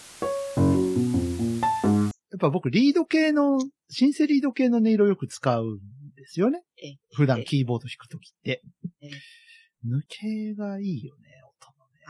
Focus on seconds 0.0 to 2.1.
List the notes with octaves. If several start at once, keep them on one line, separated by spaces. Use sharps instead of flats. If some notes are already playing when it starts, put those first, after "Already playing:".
C#5
F#1
F#3
B2
F2
A#2
A5
G#2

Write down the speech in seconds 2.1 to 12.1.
やっぱ僕リード系の、シンセリード系の音色よく使うんですよね。え普段キーボード弾くときってえ。抜けがいいよね。